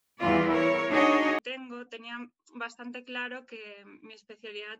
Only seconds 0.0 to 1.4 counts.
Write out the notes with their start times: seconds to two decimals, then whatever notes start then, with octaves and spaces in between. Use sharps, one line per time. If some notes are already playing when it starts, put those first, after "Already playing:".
0.20 E2 E3 G3 F4 D5
0.49 E4 A#4 C#5
0.90 D4 D#4 F#4 G#4 C#5 D#5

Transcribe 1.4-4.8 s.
tengo, tenía bastante claro que mi especialidad